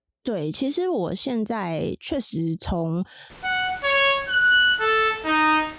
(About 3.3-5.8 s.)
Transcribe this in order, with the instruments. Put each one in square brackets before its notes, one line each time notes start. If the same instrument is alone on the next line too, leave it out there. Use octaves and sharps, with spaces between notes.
[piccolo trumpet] F#5
C#5
F#6
A4
D#4